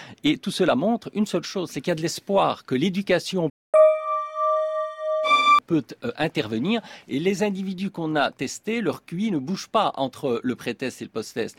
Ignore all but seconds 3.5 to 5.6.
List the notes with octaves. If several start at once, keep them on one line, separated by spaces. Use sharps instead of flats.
D#5 D6
D6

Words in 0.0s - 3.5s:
Et tout cela montre une seule chose, c'est qu'il y a de l'espoir, que l'éducation